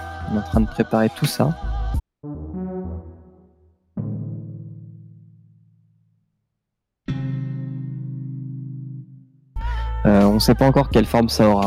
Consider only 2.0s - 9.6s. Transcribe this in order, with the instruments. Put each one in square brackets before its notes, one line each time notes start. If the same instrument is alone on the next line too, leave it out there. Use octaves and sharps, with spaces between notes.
[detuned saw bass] D3
D#2
F#3
E2
[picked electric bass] A2 D3 E3 G#3
[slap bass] C3 D#3 F#3 C4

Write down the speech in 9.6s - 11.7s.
Euh, on ne sait pas encore quelle forme ça aura.